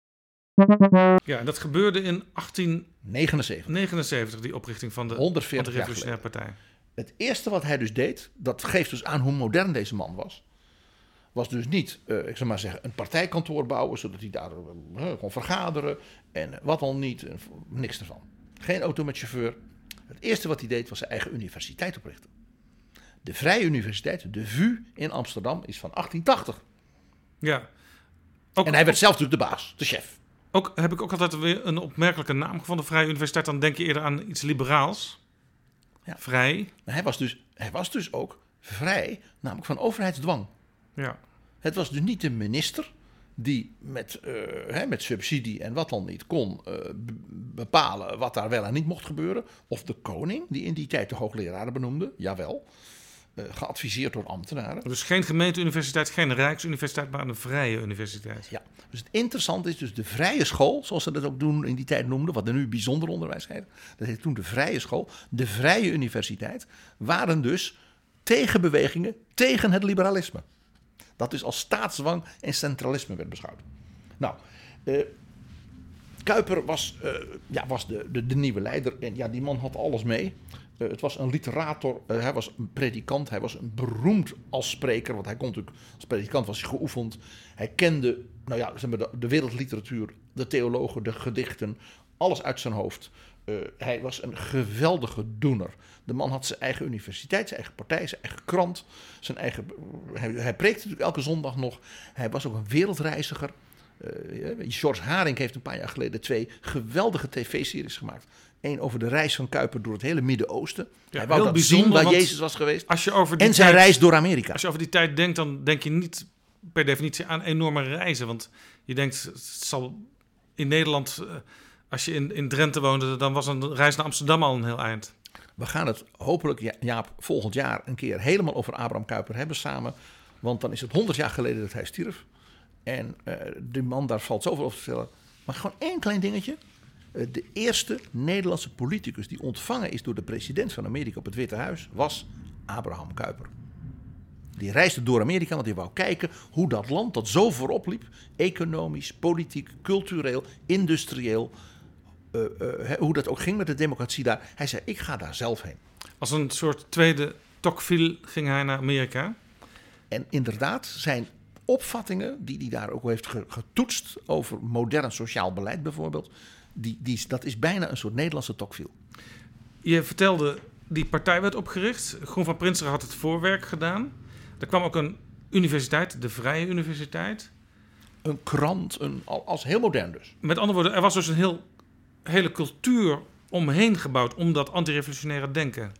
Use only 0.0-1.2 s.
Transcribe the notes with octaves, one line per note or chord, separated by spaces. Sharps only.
G3
G#3
G3
F#3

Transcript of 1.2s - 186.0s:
Ja, en dat gebeurde in 1879, 79. die oprichting van de 140 jaar Revolutionaire Partij. Het eerste wat hij dus deed, dat geeft dus aan hoe modern deze man was. Was dus niet, eh, ik zou maar zeggen, een partijkantoor bouwen, zodat hij daar eh, kon vergaderen en wat al niet, niks ervan. Geen auto met chauffeur. Het eerste wat hij deed was zijn eigen universiteit oprichten. De Vrije Universiteit, de VU in Amsterdam, is van 1880. Ja. Ook, En hij werd zelf natuurlijk de baas, de chef. ook, heb ik ook altijd weer een opmerkelijke naam gevonden. Vrije Universiteit, dan denk je eerder aan iets liberaals. Ja. Vrij. Maar hij was, dus, hij was dus ook vrij, namelijk van overheidsdwang. Ja. Het was dus niet de minister die met, eh, hè, met subsidie en wat dan niet kon eh, bepalen wat daar wel en niet mocht gebeuren. Of de koning, die in die tijd de hoogleraren benoemde, jawel, geadviseerd door ambtenaren. Dus geen gemeenteuniversiteit, geen rijksuniversiteit, maar een vrije universiteit. Ja, dus het interessante is dus de vrije school, zoals ze dat ook doen in die tijd noemden, wat er nu bijzonder onderwijs heet. Dat heet toen de vrije school. De vrije universiteit waren dus tegenbewegingen tegen het liberalisme. Dat dus als staatsdwang en centralisme werd beschouwd. Nou, eh, Kuiper was, eh, ja, was de, de, de nieuwe leider en ja, die man had alles mee. Eh, het was een literator, eh, hij was een predikant, hij was een beroemd als spreker, want hij kon natuurlijk als predikant was hij geoefend. Hij kende, nou ja, zeg maar, de, wereldliteratuur, de theologen, de gedichten, alles uit zijn hoofd. Eh, hij was een geweldige doener. De man had zijn eigen universiteit, zijn eigen partij, zijn eigen krant, zijn eigen. Hij, hij preekte natuurlijk elke zondag nog. Hij was ook een wereldreiziger. George Haring heeft een paar jaar geleden twee geweldige tv-series gemaakt. Eén over de reis van Kuiper door het hele Midden-Oosten. Ja, hij wou dat zien waar Jezus was geweest. Als je over die En zijn tijd- reis door Amerika. Als je over die tijd denkt, dan denk je niet per definitie aan enorme reizen. Want je denkt, het zal in Nederland, eh, als je in, in Drenthe woonde, dan was een reis naar Amsterdam al een heel eind. We gaan het hopelijk, Ja- Jaap, volgend jaar een keer helemaal over Abraham Kuyper hebben samen. Want dan is het 100 jaar geleden dat hij stierf. En eh die man, daar valt zoveel over te vertellen. Maar gewoon één klein dingetje. Eh, de eerste Nederlandse politicus die ontvangen is door de president van Amerika op het Witte Huis was Abraham Kuyper. Die reisde door Amerika, want hij wou kijken hoe dat land dat zo voorop liep, economisch, politiek, cultureel, industrieel, eh, eh, hoe dat ook ging met de democratie daar. Hij zei: Ik ga daar zelf heen. Als een soort tweede Tocqueville ging hij naar Amerika. En inderdaad, zijn opvattingen, die hij daar ook heeft ge- getoetst over modern sociaal beleid bijvoorbeeld, die, die, dat is bijna een soort Nederlandse Tocqueville. Je vertelde, die partij werd opgericht. Groen van Prinsen had het voorwerk gedaan. Er kwam ook een universiteit, de Vrije Universiteit. Een krant, een, al- als heel modern dus. Met andere woorden, er was dus een heel, hele cultuur omheen gebouwd om dat antirevolutionaire denken.